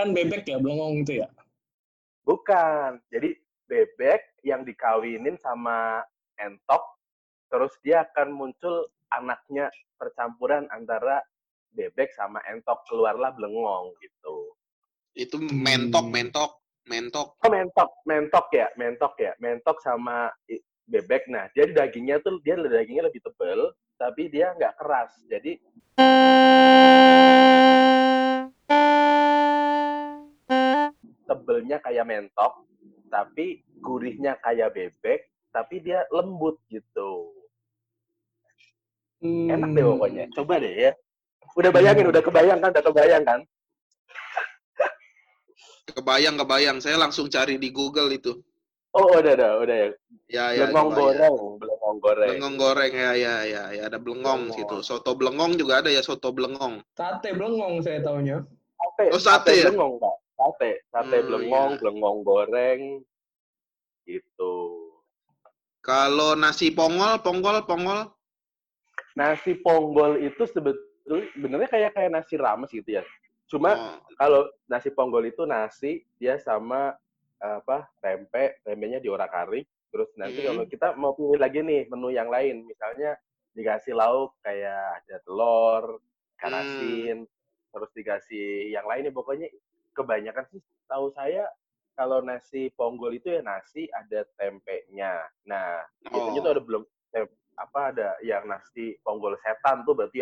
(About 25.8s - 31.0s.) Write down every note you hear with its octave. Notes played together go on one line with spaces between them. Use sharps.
C4
D4
C4
D4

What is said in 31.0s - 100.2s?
tebelnya kayak mentok, tapi gurihnya kayak bebek, tapi dia lembut gitu. Enak deh Hmm. pokoknya. Coba deh ya. Udah bayangin, udah kebayang kan? Udah kebayang kan? Kebayang, kebayang. Saya langsung cari di Google itu. Oh, udah, udah, udah ya. Ya, ya. Belengong kebayang. goreng, belengong goreng. Belengong goreng ya, ya, ya, ya. Ada belengong Belengong. gitu. Soto belengong juga ada ya, soto belengong. Sate belengong saya taunya. Sate, Oh, sate ya? belengong, Pak. Sate, sate Hmm, belengong, iya. belengong goreng. Gitu. Kalau nasi pongol, ponggol, pongol. Nasi ponggol itu sebetulnya sebenarnya kayak kayak nasi rames gitu ya. Cuma Oh, kalau nasi ponggol itu nasi dia sama apa tempe tempenya diorak-arik terus nanti Hmm. kalau kita mau pilih lagi nih menu yang lain misalnya dikasih lauk kayak ada telur ikan Hmm. Terus dikasih yang lainnya pokoknya kebanyakan sih tahu saya kalau nasi ponggol itu ya nasi ada tempenya nah biasanya Oh. tuh ada belum eh, apa ada yang nasi ponggol setan tuh berarti